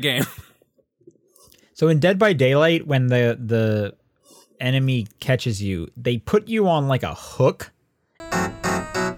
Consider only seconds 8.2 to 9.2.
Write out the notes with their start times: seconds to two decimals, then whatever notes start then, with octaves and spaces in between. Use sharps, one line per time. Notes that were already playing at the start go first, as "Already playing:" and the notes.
Already playing: E4
8.32 F#2 E3 A3 C4
8.64 F#2 E3 A3 C4 D#4
8.95 B2 F#3 E4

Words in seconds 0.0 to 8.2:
game. So in Dead by Daylight, when the the enemy catches you, they put you on like a hook,